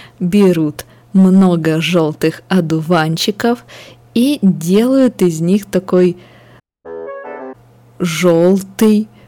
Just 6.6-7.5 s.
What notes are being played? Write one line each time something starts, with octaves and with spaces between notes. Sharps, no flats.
E2
C#5
E2 C3 B3 D4 A4
C3